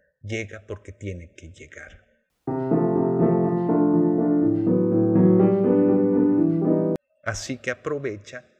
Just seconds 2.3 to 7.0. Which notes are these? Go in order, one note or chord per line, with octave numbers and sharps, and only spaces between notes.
C3
F3 A3
C3
F3 A3
F3
A3 D4 F4
F3
A3 D4 F4
A2
F#3 B3
A2
F#3 B3
G3
B3 D4
G3
B3 D4
E3
G3 B3 D#4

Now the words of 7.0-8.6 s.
Así que aprovecha